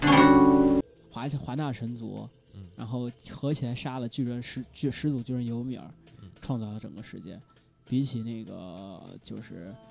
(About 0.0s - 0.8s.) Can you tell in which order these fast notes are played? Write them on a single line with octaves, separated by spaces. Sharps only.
D3 C#4 G3 F#4